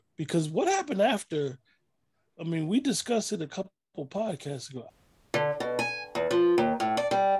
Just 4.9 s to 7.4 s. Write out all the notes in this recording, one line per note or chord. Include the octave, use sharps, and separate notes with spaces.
D3
B2
G#5
E2
F3
D#2
A2
D5
G3